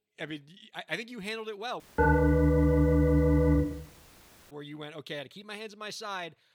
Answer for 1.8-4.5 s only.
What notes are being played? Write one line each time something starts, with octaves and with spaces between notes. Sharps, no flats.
D2 D#3 D4 B4